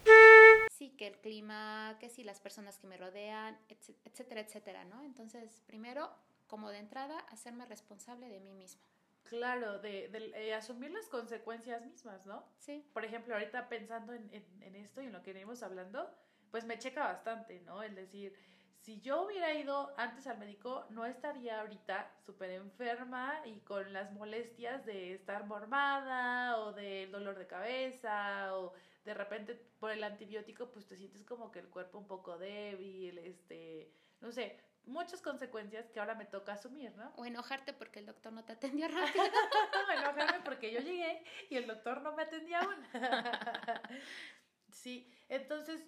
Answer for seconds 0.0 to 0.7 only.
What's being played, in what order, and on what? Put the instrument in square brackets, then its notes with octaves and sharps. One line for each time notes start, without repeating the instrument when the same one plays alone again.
[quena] A4